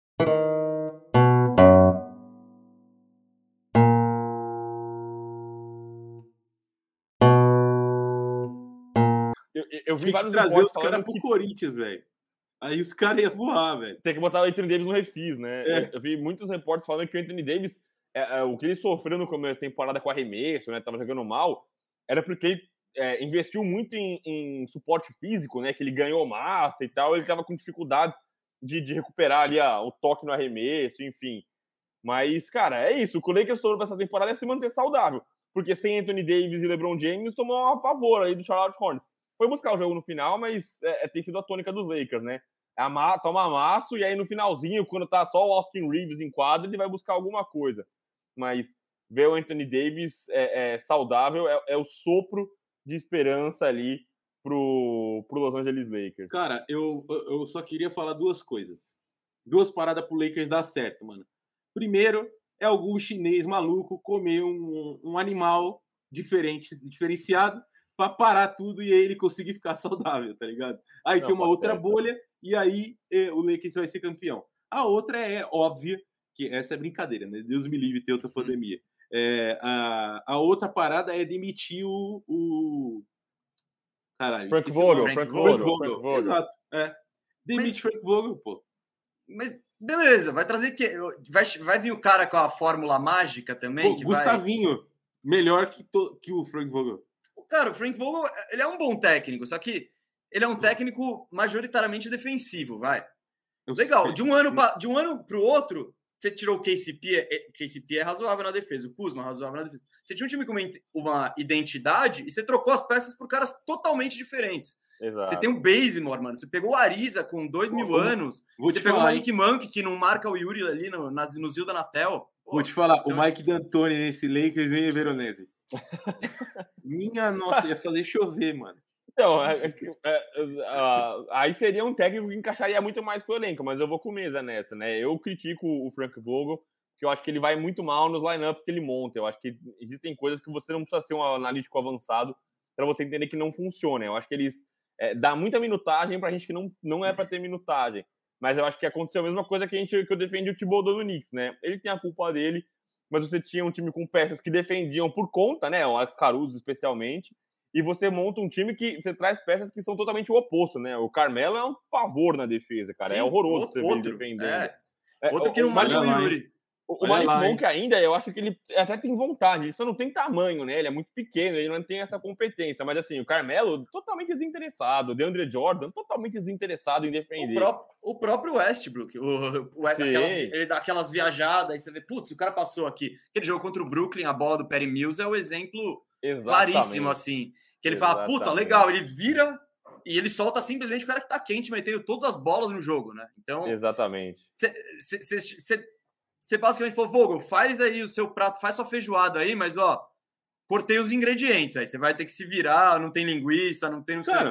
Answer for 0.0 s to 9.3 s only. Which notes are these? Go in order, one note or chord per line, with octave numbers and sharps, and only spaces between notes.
E3
D#3
B2
F#2
A#2
B2
A#2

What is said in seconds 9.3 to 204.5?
Eu, eu vi vários trazer os caras pro que... Corinthians, velho. Aí os caras iam voar, velho. Tem que botar o Anthony Davis no refis, né? É. Eu vi muitos repórteres falando que o Anthony Davis, é, é, o que ele sofreu no começo da temporada com arremesso, né? Tava jogando mal, era porque ele é, investiu muito em, em, suporte físico, né? Que ele ganhou massa e tal, ele tava com dificuldade de, de recuperar ali a, o toque no arremesso, enfim. Mas, cara, é isso. O que o Lakers pra essa temporada é se manter saudável. Porque sem Anthony Davis e LeBron James, tomou uma pavor aí do Charlotte Hornets foi buscar o jogo no final, mas é, é, tem sido a tônica dos Lakers, né? É ama, toma amasso e aí no finalzinho, quando tá só o Austin Reeves em quadro, ele vai buscar alguma coisa. Mas ver o Anthony Davis é, é saudável é, é, o sopro de esperança ali pro, pro Los Angeles Lakers. Cara, eu, eu só queria falar duas coisas. Duas paradas pro Lakers dar certo, mano. Primeiro, é algum chinês maluco comer um, um animal diferente, diferenciado para parar tudo e aí ele conseguir ficar saudável, tá ligado? Aí Não, tem uma outra bolha e aí eh, o Lakers vai ser campeão. A outra é óbvia, que essa é brincadeira, né? Deus me livre ter outra pandemia. É, a, a outra parada é demitir o. o... Caralho. Frank Vogel, Frank, Frank Vogel. Frank Vogel. Exato. É. Demite mas, Frank Vogel, pô. Mas beleza, vai trazer que. Vai, vai vir o cara com a fórmula mágica também? Pô, Gustavinho, vai... melhor que, to, que o Frank Vogel. Cara, o Frank Vogel, ele é um bom técnico, só que ele é um técnico majoritariamente defensivo, vai. Legal, de um ano para de um ano pro outro, você tirou o KCP, é, KCP é razoável na defesa, o Kuzma é razoável na defesa. Você tinha um time com uma identidade e você trocou as peças por caras totalmente diferentes. Exato. Você tem o Bazemore, mano. Você pegou o Ariza com dois mil anos. você pegou o Malik Monk, que não marca o Yuri ali no, no, no Zilda Natel. Vou te falar, então... o Mike D'Antoni nesse Lakers e Veronese. Minha nossa, ia fazer chover, mano. Então, é, é, é, uh, aí seria um técnico que encaixaria muito mais com o elenco, mas eu vou com mesa nessa, né? Eu critico o Frank Vogel, que eu acho que ele vai muito mal nos lineups que ele monta. Eu acho que existem coisas que você não precisa ser um analítico avançado para você entender que não funciona. Eu acho que eles é, dá muita minutagem para gente que não, não é para ter minutagem. Mas eu acho que aconteceu a mesma coisa que, a gente, que eu defendi o Thibodeau no Knicks, né? Ele tem a culpa dele, mas você tinha um time com peças que defendiam por conta, né? O Alex Caruso, especialmente. E você monta um time que você traz peças que são totalmente o oposto, né? O Carmelo é um pavor na defesa, cara. É Sim, é horroroso outro, você ver defendendo. É. É, outro que não malha o Yuri. O, o Malik Monk ainda, eu acho que ele até tem vontade, ele só não tem tamanho, né? Ele é muito pequeno, ele não tem essa competência. Mas assim, o Carmelo, totalmente desinteressado. O DeAndre Jordan, totalmente desinteressado em defender. O, pró o próprio Westbrook, o, o aquelas, ele dá aquelas viajadas, aí você vê, putz, o cara passou aqui. Aquele jogo contra o Brooklyn, a bola do Perry Mills é o exemplo Exatamente. claríssimo, assim. Que ele Exatamente. fala, puta, legal, ele vira e ele solta simplesmente o cara que tá quente, metendo todas as bolas no jogo, né? Então. Exatamente. Você você basicamente falou, Vogel, faz aí o seu prato, faz sua feijoada aí, mas ó, cortei os ingredientes. Aí você vai ter que se virar, não tem linguiça, não tem não sei Cara.